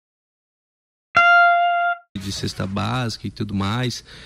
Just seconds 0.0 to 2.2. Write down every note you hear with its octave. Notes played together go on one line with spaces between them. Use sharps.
F5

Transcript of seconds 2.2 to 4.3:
De cesta básica e tudo mais.